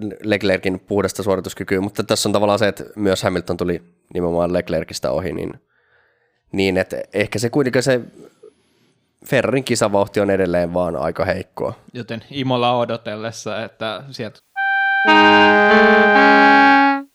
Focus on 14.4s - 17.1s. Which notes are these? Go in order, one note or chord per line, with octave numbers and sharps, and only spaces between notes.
G5
G#3 D#4
A3
C#4